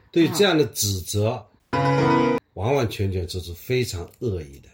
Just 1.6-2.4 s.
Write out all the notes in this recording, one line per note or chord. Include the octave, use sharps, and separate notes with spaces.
C#3 B4
B4
E3 B3 A#4
B4